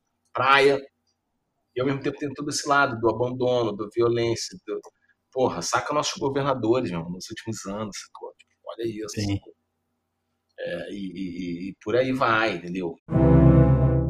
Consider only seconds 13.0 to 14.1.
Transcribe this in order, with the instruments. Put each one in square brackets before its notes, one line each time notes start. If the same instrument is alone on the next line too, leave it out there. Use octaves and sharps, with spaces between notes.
[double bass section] C#2 C3 E3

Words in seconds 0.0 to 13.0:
praia. E ao mesmo tempo tem todo esse lado do abandono, da violência. Do... Porra, saca nossos governadores, meu, nos últimos anos. Sacou? Tipo, olha isso. É, e, e, e, por aí vai, entendeu?